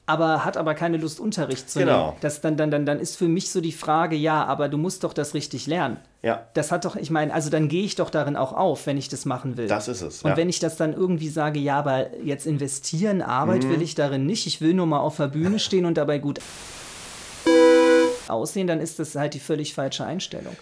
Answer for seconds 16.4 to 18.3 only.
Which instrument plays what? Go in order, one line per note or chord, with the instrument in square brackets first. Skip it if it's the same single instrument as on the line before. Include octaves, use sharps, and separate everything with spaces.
[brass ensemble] C4 B4 [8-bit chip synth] E4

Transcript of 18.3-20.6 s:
aussehen, dann ist das halt die völlig falsche Einstellung.